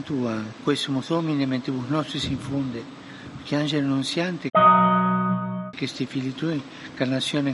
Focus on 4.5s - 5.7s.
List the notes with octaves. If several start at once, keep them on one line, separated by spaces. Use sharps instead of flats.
B1 F#3 D#5